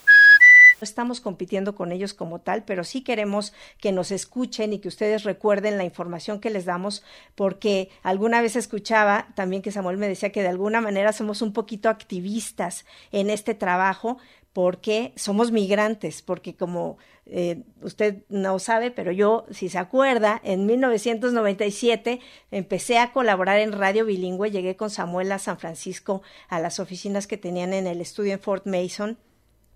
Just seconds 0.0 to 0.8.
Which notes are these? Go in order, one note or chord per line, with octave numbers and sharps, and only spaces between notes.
G#6
B6